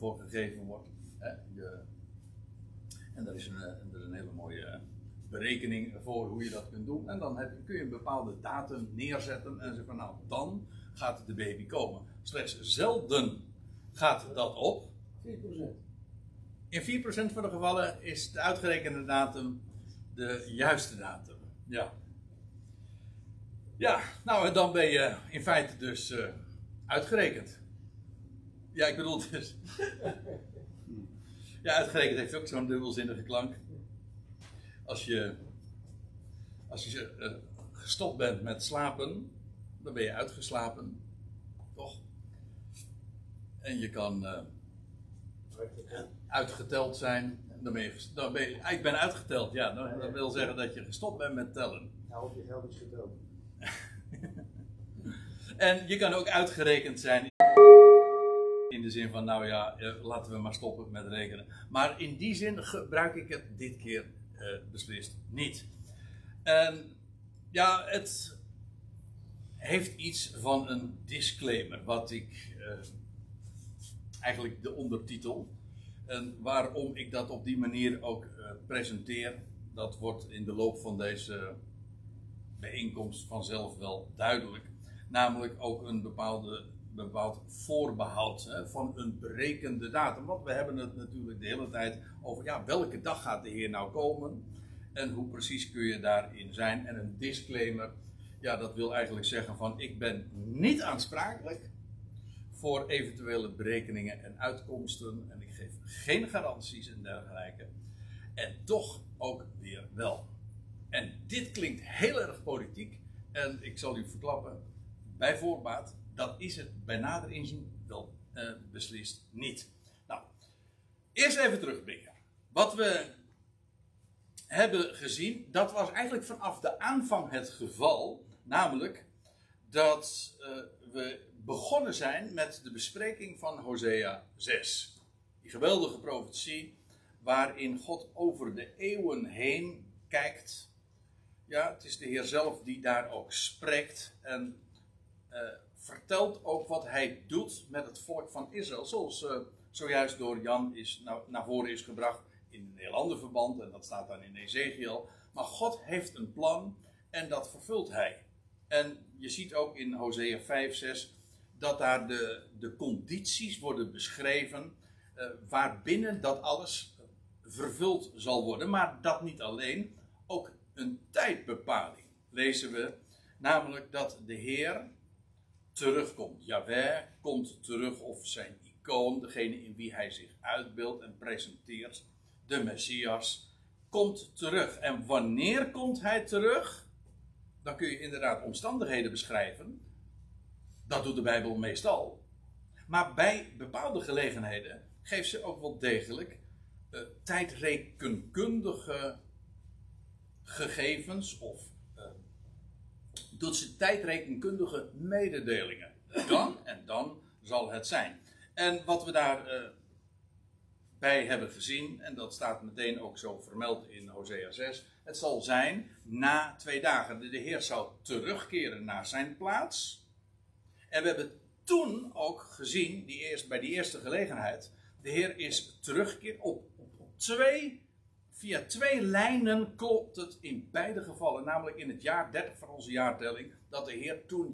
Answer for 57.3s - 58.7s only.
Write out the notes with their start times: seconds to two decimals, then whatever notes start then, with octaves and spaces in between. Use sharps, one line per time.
57.40 F5
57.57 G#4